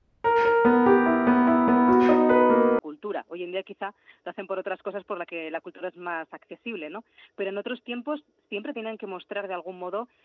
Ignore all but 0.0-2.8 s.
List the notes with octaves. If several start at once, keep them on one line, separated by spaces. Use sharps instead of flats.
A#4
A#4
B3
G4
E4
B3
E4
B3
F#4
D#4
B4
A#3